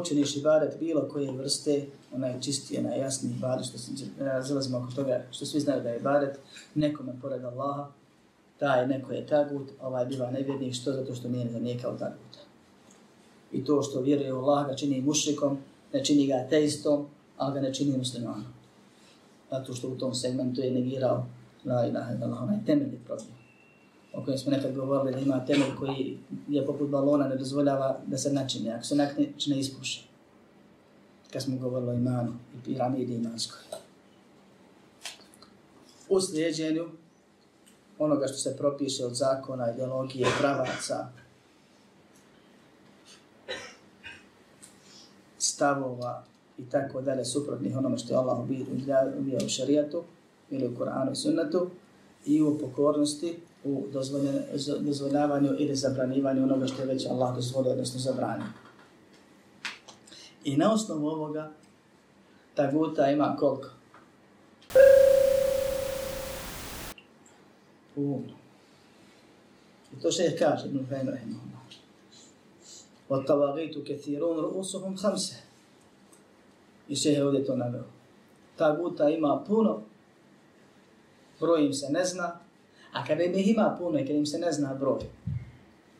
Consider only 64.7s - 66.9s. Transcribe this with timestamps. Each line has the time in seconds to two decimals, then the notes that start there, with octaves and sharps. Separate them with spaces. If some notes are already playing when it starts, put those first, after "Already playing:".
64.75 C5 C#5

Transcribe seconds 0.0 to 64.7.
učiniš ibadet bilo koje vrste, onaj čistije, najjasniji ibadet, što se ne razilazimo e, oko toga, što svi znaju da je ibadet, nekome pored Allaha, taj neko je tagut, ovaj biva nevjernik, što zato što nije zanijekao taguta. I to što vjeruje u Allah ga čini mušrikom, ne čini ga ateistom, ali ga ne čini muslimanom. Zato što u tom segmentu je negirao la ilaha illallah, onaj temeljni problem o kojem smo nekad govorili da ima temelj koji je poput balona, ne dozvoljava da se načine, ako se načine ispuše. Kad smo govorili o imanu i piramidi imanskoj. U slijedjenju onoga što se propiše od zakona, ideologije, pravaca, stavova i tako dalje, suprotnih onome što je Allah ubio u šarijatu ili u Koranu i sunnetu i u pokornosti u dozvoljavanju ili zabranivanju onoga što je već Allah dozvolio, odnosno zabranio. I na osnovu ovoga ta guta ima koliko?